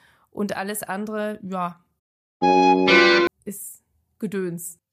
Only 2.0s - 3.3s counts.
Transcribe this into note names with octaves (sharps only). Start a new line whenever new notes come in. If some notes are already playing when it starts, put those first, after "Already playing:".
F#2 G#5
G3 F4 B4